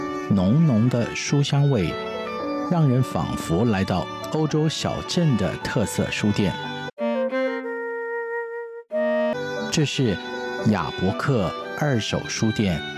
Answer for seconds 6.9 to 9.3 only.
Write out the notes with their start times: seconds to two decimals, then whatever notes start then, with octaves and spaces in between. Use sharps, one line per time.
6.98 A#3 D5
7.15 C5
7.31 C4 C5
7.47 A#4
7.63 A#4
8.92 A#3 D#5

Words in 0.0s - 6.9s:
浓浓的书香味，让人仿佛来到欧洲小镇的特色书店。